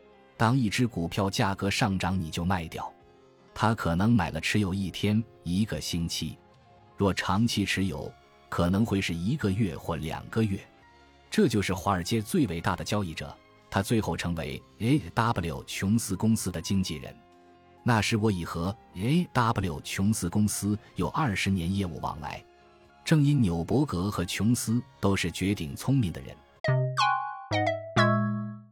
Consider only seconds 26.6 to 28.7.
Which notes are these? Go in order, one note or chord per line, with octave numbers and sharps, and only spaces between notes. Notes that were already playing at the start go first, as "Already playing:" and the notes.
C3 D#5
G5 G#5 C6 C#6 F#6
G#2 D#5 F#5
E5
A#2 G#3 E5 C#6 E6 G#6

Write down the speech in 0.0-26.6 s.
当一只股票价格上涨，你就卖掉。他可能买了持有一天、一个星期，若长期持有，可能会是一个月或两个月。这就是华尔街最伟大的交易者，他最后成为 A.W. 琼斯公司的经纪人。那时我已和 A.W. 琼斯公司有二十年业务往来。正因纽伯格和琼斯都是绝顶聪明的人，